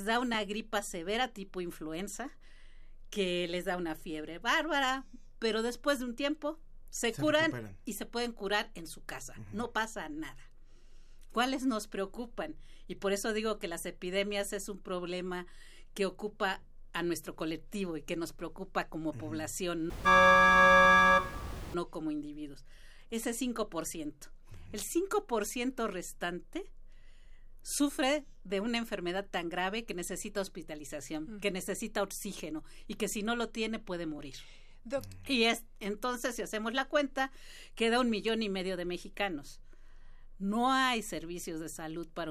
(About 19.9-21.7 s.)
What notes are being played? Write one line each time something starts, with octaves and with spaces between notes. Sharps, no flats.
F#3 C#5 D6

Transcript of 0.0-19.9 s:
da una gripa severa tipo influenza, que les da una fiebre bárbara, pero después de un tiempo se, Se curan recuperan. y se pueden curar en su casa. No pasa nada. ¿Cuáles nos preocupan? Y por eso digo que las epidemias es un problema que ocupa a nuestro colectivo y que nos preocupa como población,